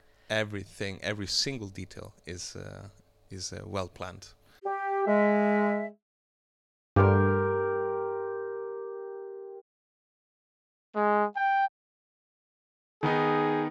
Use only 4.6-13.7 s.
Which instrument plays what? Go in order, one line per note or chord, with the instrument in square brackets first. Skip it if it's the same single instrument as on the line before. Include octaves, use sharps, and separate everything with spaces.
[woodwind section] G4
G#3 E5
[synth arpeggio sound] G2 [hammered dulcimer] G4 A#4 C6
[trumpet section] G#3
G5
[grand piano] D#3 B3 D#4 [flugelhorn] G#4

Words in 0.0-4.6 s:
Everything, every single detail is uh, is uh, well planned